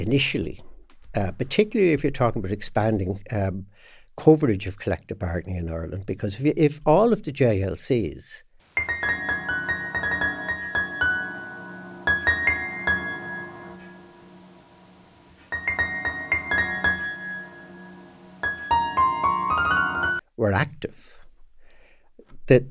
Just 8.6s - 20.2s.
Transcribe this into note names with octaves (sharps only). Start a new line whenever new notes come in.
C7
A#6
G#6
A#6
G#6
F#6
A#6
A#6
G#6
A#6
G#6
A#6
G#6
F#6
G#6
A#6
C7
G#6
A#6
C7
A#6
A#6
C7
G#6
A#6
G#6
G#6
A#5
C6
C#6
D#6
F6
D#6
F#6
F6
F6
F#6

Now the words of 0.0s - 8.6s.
initially, uh, particularly if you're talking about expanding um, coverage of collective bargaining in Ireland. Because if, you, if all of the JLCs